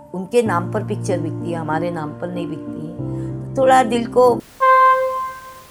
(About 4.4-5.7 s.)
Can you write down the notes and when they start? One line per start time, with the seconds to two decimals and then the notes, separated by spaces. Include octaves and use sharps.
4.62 C5